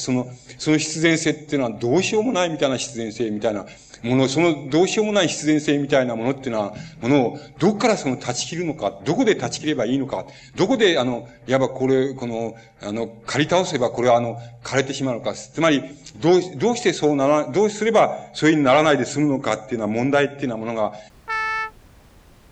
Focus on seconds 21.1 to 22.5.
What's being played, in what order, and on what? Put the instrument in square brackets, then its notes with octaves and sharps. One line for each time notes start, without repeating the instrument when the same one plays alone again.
[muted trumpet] A4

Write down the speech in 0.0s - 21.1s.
その、その必然性っていうのはどうしようもないみたいな必然性みたいな、もの、そのどうしようもない必然性みたいなものっていうのは、ものを、どこからその断ち切るのか、どこで断ち切ればいいのか、どこで、あの、いわばこれ、この、あの、借り倒せばこれはあの、枯れてしまうのか。つまり、どう、どうしてそうなら、どうすればそういうにならないで済むのかっていうのは問題っていうようなものが、